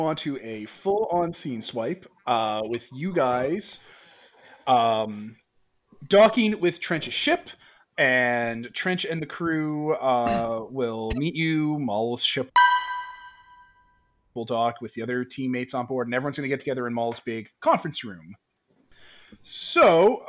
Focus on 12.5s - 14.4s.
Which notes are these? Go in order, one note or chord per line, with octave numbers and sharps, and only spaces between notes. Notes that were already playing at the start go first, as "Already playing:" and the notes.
B5 G6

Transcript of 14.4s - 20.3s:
will dock with the other teammates on board, and everyone's going to get together in Maul's big conference room. So